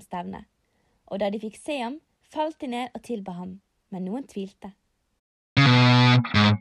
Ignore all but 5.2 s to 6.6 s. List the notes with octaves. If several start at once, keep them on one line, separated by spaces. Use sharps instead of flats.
C#3
B2
G#2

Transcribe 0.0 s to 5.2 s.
stevne, og da de fikk se ham, falt de ned og tilba ham, men noen tvilte.